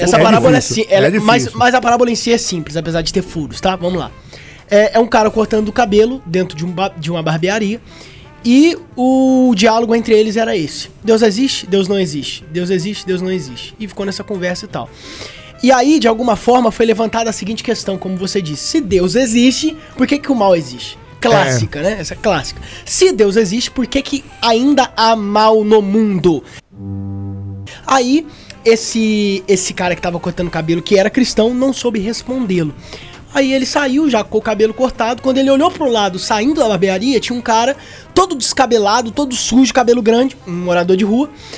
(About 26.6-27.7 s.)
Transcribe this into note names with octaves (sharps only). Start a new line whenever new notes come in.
G2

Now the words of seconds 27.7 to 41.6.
Aí, esse esse cara que tava cortando o cabelo, que era cristão, não soube respondê-lo. Aí ele saiu já com o cabelo cortado. Quando ele olhou pro lado, saindo da barbearia, tinha um cara todo descabelado, todo sujo, cabelo grande, um morador de rua.